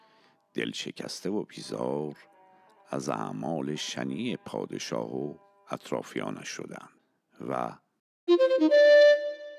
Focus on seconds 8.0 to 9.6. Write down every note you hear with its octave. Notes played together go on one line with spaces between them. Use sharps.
F4
C5
C5
D#4
D5